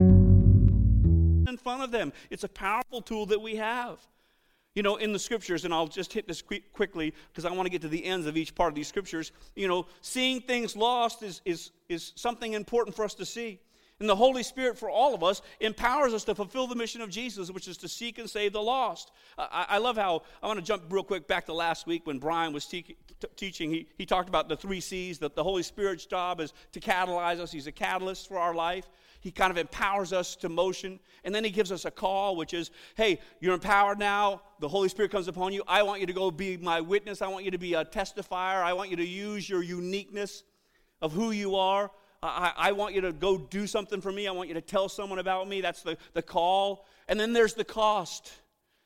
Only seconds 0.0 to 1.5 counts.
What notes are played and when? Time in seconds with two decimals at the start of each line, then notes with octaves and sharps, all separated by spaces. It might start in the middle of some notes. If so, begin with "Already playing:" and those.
Already playing: F#2 F#3
0.09 G1
0.41 A1
0.72 A1
1.04 E2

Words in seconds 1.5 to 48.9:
in front of them. It's a powerful tool that we have. You know, in the scriptures, and I'll just hit this quickly because I want to get to the ends of each part of these scriptures. You know, seeing things lost is, is, is something important for us to see. And the Holy Spirit, for all of us, empowers us to fulfill the mission of Jesus, which is to seek and save the lost. I, I love how, I want to jump real quick back to last week when Brian was te- t- teaching. He, he talked about the three C's, that the Holy Spirit's job is to catalyze us, He's a catalyst for our life. He kind of empowers us to motion. And then he gives us a call, which is, hey, you're empowered now. The Holy Spirit comes upon you. I want you to go be my witness. I want you to be a testifier. I want you to use your uniqueness of who you are. I, I want you to go do something for me. I want you to tell someone about me. That's the, the call. And then there's the cost.